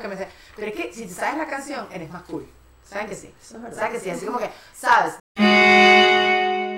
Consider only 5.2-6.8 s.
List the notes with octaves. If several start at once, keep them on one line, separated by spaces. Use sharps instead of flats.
G#3 F#4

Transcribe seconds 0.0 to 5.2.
que me sé. Pero es que si te sabes la canción, eres más cool. ¿Saben que sí? Eso es verdad. ¿Saben que sí? Así como que, ¿sabes?